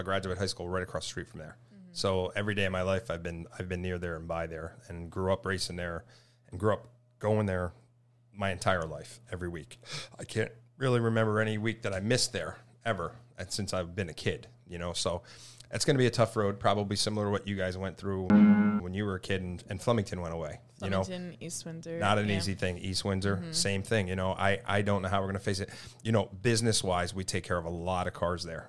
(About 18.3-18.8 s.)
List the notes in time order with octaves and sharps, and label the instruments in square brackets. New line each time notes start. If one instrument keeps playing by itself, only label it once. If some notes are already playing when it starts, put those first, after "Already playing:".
Already playing: [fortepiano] G#2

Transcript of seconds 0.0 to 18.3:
I graduated high school right across the street from there. Mm-hmm. So every day of my life, I've been I've been near there and by there, and grew up racing there, and grew up going there my entire life every week. I can't really remember any week that I missed there ever since I've been a kid, you know. So it's going to be a tough road, probably similar to what you guys went through